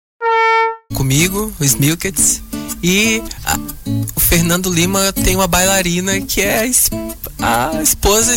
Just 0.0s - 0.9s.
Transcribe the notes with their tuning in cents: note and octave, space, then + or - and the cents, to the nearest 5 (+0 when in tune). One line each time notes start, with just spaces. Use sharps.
A4 +45